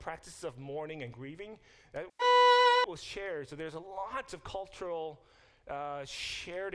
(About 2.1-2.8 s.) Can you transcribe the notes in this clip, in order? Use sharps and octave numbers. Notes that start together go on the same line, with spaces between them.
B4